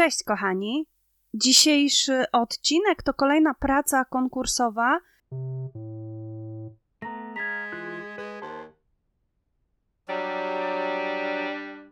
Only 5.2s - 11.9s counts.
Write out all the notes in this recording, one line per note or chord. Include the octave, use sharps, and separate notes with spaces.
C3
A2
A3 B3 A#5 A#6
G#3 F5 A#5 G#6 A6 B6
E3 F4 F#6
G#3 B4
D#2 C5 A5 C6
F#3 G3 D4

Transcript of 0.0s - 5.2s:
Cześć kochani. Dzisiejszy odcinek to kolejna praca konkursowa,